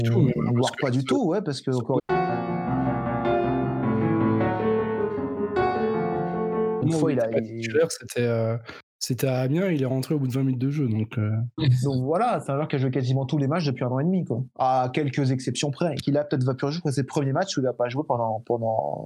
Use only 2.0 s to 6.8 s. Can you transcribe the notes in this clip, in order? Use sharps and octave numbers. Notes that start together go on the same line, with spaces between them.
F3 F#4
A#2
F3
C2
A#2
A#2
G3 F4
C2
C2
A2
E3
A2
F#3
A3
A3
G#3
F#2
G#3
A#2 F#4
A3
F3
F3
A3
A3